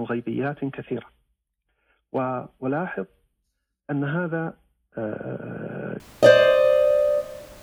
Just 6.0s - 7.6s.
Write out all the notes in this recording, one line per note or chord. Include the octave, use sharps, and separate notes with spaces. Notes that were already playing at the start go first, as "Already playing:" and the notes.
C5 D5 D#5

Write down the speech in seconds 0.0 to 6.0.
غيبيات كثيرة. ولاحظ أن هذا آه،